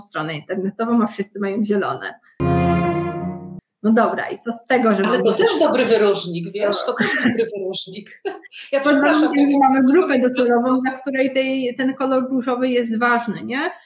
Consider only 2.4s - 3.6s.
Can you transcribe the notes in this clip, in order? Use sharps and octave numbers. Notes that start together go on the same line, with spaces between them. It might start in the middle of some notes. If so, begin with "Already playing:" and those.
Already playing: F2 C#3 F3 F4
F#2 D#3 F#3